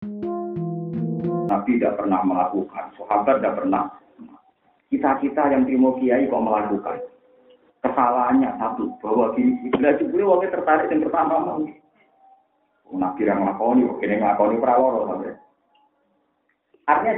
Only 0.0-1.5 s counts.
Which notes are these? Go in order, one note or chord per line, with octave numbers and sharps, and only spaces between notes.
G#3
F4
E3
E3 A3 A#3
F3 F4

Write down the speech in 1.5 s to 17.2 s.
Nabi tidak pernah melakukan, sahabat tidak pernah. Kita kita yang timo kiai kok melakukan. Kesalahannya satu bahwa gini, bila juga wongnya tertarik yang pertama mau. Nabi yang ngelakoni, yang ngelakoni peraworo sampai. Artinya